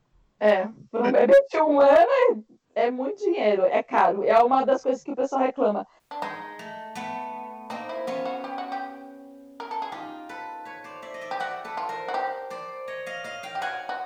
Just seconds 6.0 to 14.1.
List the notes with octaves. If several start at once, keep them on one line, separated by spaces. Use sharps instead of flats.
D4
G#3 D#4
A3
A3 B3
A#3 C4 D#4
E4
B3 C#4 F4
F#4
G4
F#4
G4
A#4
A4
G#4
D#4 F4 G4
A4 B4
B4 C#5
C5 D5
D5 E5
D#5
D5 E5
G4
F#4 D5 E5
A4 B4
F4
A#4 C5
F#4
G4
C5 D5
C#5 D#5
D#5 F5
D#5 F5
F5 G5
G4
F#4 F#5 G#5
F#4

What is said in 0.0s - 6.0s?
É, para um bebê de um ano é, é, muito dinheiro, é caro. É uma das coisas que o pessoal reclama.